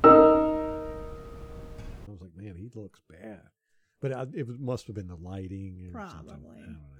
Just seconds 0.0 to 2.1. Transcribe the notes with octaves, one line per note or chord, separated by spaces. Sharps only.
D#4 A#4 E6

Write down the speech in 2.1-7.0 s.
I was like, man, he looks bad. But I, it must have been the lighting. Or probably I don't know.